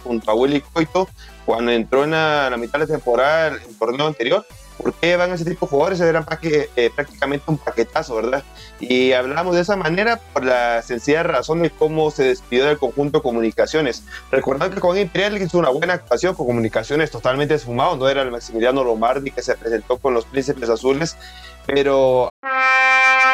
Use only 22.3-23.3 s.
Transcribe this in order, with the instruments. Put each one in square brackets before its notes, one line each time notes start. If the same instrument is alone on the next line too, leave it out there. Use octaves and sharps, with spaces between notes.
[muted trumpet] C4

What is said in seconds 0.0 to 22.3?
junto a Willy Coito cuando entró en la, mitad de temporada el torneo anterior. ¿Por qué van ese tipo de jugadores? Eran eh, prácticamente un paquetazo, ¿verdad? Y hablamos de esa manera por la sencilla razón de cómo se despidió del conjunto de comunicaciones. Recordad que con Imperial hizo una buena actuación con comunicaciones totalmente esfumado, no era el Maximiliano Lombardi que se presentó con los Príncipes Azules pero